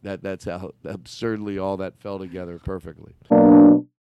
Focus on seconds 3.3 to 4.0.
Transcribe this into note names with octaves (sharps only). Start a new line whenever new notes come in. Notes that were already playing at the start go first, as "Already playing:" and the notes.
Already playing: B2 F#3 A#3 D4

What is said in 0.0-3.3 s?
That that's how absurdly all that fell together perfectly.